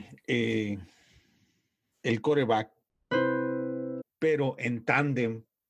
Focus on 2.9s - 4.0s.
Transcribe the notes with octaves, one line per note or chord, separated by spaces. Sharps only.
C3 E4 B4 C5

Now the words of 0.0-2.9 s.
eh, el coreback,